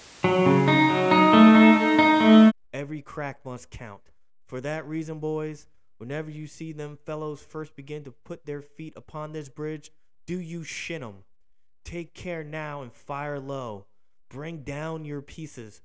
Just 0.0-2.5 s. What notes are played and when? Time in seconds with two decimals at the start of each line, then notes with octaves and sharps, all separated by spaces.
0.24 F#3
0.46 C#3
0.68 D#4
0.89 F#3
1.11 D#4
1.33 A3
1.55 D#4
1.76 D#4
1.99 D#4
2.20 A3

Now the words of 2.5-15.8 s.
Every crack must count. For that reason, boys, Whenever you see them fellows first begin to put their feet upon this bridge, do you shin 'em. Take care now and fire low. Bring down your pieces.